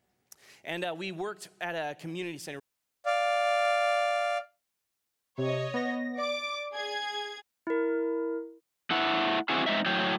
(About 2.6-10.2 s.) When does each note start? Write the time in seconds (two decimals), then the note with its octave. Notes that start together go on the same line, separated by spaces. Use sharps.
3.06 D5 F5
5.38 C3 C#5 D#5
5.74 B3 A#6
6.18 D5 D6
6.72 G#4 G#6
7.67 E4 A#4
8.91 A3 E4 F#5
9.49 C4 E4 F#4 G#4
9.66 G#3 C4 D#4 E5
9.86 A2 F#3 C#5 G5